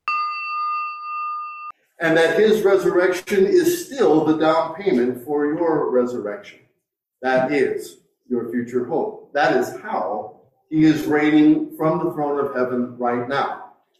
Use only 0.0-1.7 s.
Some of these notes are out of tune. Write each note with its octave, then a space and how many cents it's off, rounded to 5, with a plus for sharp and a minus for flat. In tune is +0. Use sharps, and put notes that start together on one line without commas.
D#6 -40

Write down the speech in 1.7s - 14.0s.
and that his resurrection is still the down payment for your resurrection. That is your future hope. That is how he is reigning from the throne of heaven right now,